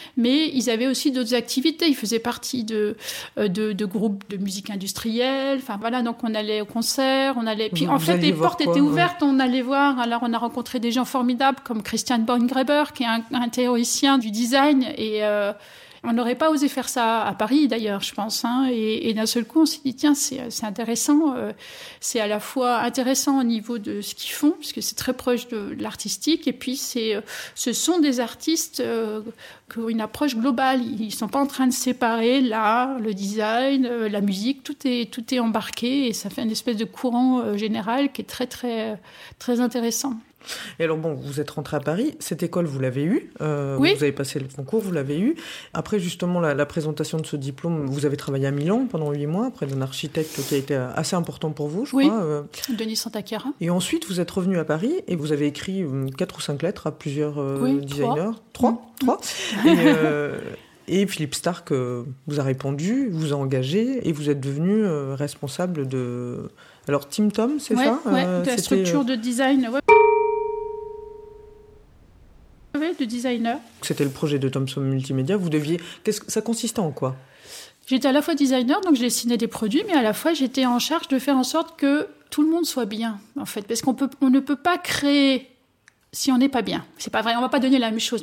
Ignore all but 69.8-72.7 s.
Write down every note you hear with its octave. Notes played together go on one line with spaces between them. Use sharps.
G#4 A4 A#5 D7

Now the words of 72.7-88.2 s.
ouais, de designer. C'était le projet de Thomson Multimédia. Vous deviez. Qu'est-ce que ça consistait en quoi? J'étais à la fois designer, donc je dessinais des produits, mais à la fois j'étais en charge de faire en sorte que tout le monde soit bien, en fait, parce qu'on peut, on ne peut pas créer si on n'est pas bien. C'est pas vrai, on va pas donner la même chose.